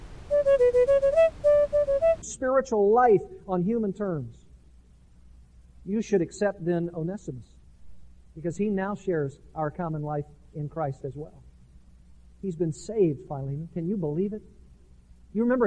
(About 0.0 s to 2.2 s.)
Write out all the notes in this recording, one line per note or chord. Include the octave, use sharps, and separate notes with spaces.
D5
C#5
B4
B4
C#5
C#5
D5
E5
D5
D5
C#5
E5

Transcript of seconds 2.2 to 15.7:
spiritual life on human terms, you should accept then Onesimus, because he now shares our common life in Christ as well. He's been saved, Philemon. Can you believe it? You remember